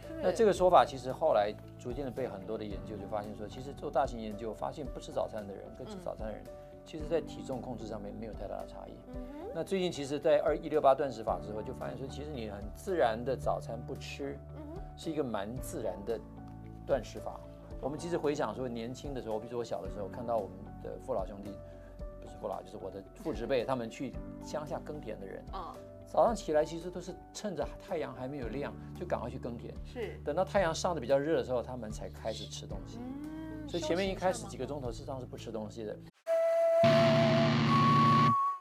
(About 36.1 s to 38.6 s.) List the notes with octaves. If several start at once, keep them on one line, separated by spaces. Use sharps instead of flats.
E5
D2 A#2
C#6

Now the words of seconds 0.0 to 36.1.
那这个说法其实后来逐渐的被很多的研究就发现说，其实做大型研究发现不吃早餐的人跟吃早餐的人，其实在体重控制上面没有太大的差异。那最近其实，在二一六八断食法之后，就发现说，其实你很自然的早餐不吃，是一个蛮自然的断食法。我们其实回想说，年轻的时候，比如说我小的时候，看到我们的父老兄弟，不是父老，就是我的父执辈，他们去乡下耕田的人，啊，早上起来其实都是趁着太阳还没有亮，就赶快去耕田。是。等到太阳上的比较热的时候，他们才开始吃东西。嗯所以前面一开始几个个钟头事实上是不吃东西的。